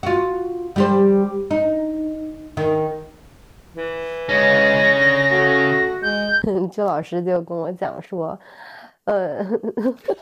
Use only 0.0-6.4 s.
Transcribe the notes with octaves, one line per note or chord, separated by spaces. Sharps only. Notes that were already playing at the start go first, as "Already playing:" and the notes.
F4 F#4
G3 G4 C5
D#4
D#3
E3
C#3 G#3 C#4 A#6
D3
A3 F#4
G#3 G6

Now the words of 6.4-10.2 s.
周老师就跟我讲说，呃，